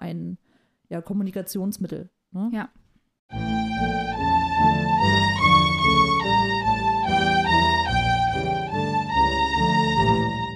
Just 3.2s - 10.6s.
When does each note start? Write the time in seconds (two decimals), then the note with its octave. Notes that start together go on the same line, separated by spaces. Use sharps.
3.33 A1 A2 E3 G5
3.75 A#1 A#2 F3 A3
4.16 E2 C#3 F3 A5
4.58 E2 D3 F3 A3
4.99 G1 G2 E3 G3 A#5
5.40 E2 D3 F3 C#6
5.82 C#2 C#3 F3 A3 C#6
6.23 A1 A2 G3 A#5
6.64 A1 A2 G3 A5
7.06 E2 E3 G3 G5
7.48 E2 E3 G3 A#5
7.89 A#1 A#2 F3 G5
8.30 E2 C#3 E3 G3 G5
8.72 G2 D3 A3 A5
9.13 C#2 C#3 E3 G3 A#5
9.55 D2 D3 F3 A3
9.96 A#1 A2 E3 G3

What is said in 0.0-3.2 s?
ein ja, Kommunikationsmittel. Ne? Ja.